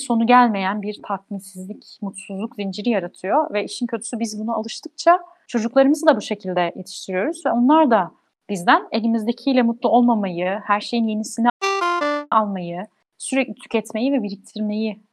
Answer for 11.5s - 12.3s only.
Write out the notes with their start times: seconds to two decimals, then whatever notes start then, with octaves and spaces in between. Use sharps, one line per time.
11.62 G4
11.81 F4
12.01 D4